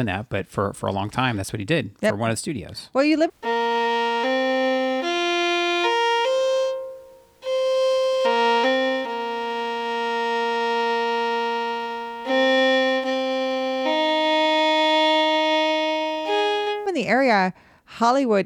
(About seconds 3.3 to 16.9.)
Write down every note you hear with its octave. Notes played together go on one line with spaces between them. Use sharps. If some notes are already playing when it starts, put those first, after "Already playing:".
A#3
C4
F4
A#4
C5
C5
A#3
C4
A#3
C4
C4
D#4
G#4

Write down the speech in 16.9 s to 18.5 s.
in the area, Hollywood